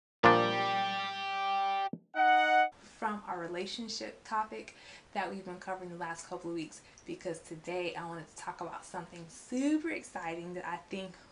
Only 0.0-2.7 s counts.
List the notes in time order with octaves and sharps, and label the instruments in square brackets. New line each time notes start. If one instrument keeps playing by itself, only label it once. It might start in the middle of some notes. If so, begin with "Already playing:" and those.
[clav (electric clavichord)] A#2 F3 D4 [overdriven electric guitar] G4 D5
[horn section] D#4 D#5 F#5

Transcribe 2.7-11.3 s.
from our relationship topic that we've been covering the last couple of weeks because today I wanted to talk about something super exciting that I think